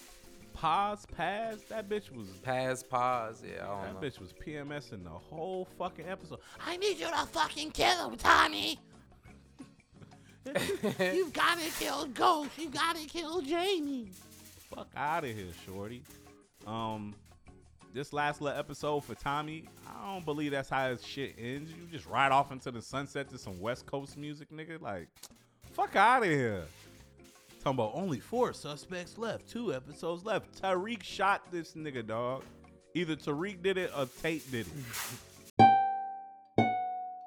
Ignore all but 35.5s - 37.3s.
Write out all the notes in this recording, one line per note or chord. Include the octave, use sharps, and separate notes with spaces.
G5
F#5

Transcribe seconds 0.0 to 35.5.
Paz, Paz, that bitch was Paz, Paz. Yeah, I that don't know. bitch was PMS in the whole fucking episode. I need you to fucking kill him, Tommy. You've got to kill Ghost. You got to kill Jamie. fuck out of here, shorty. Um, this last little episode for Tommy, I don't believe that's how his shit ends. You just ride off into the sunset to some West Coast music, nigga. Like, fuck out of here. Talking about only four suspects left, two episodes left. Tariq shot this nigga, dog. Either Tariq did it or Tate did it.